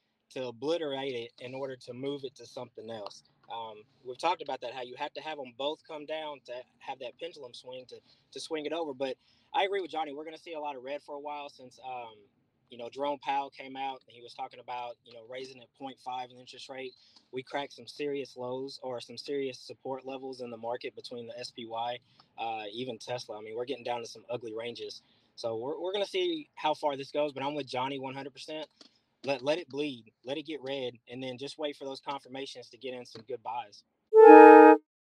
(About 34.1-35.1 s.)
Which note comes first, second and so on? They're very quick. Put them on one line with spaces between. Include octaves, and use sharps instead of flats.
A4 A#4 G#5 D#4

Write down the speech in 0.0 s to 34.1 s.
to obliterate it in order to move it to something else. Um, we've talked about that how you have to have them both come down to have that pendulum swing to to swing it over. But I agree with Johnny. We're going to see a lot of red for a while since um, you know Jerome Powell came out and he was talking about you know raising at 0.5 in interest rate. We cracked some serious lows or some serious support levels in the market between the SPY, uh, even Tesla. I mean, we're getting down to some ugly ranges. So we're, we're going to see how far this goes. But I'm with Johnny 100 percent let let it bleed, let it get red, and then just wait for those confirmations to get in some good buys.